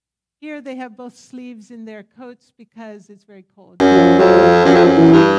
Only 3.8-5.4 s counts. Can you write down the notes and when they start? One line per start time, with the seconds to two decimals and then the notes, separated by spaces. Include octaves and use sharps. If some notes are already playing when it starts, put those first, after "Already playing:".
Already playing: F#2
3.91 F#3
3.95 F3
4.19 F2 F#3
4.36 F#3
4.43 F3
4.65 F#2 F3
4.75 F2
4.84 F#2
4.97 E3
5.12 G2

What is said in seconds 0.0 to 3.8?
Here they have both sleeves in their coats because it's very cold.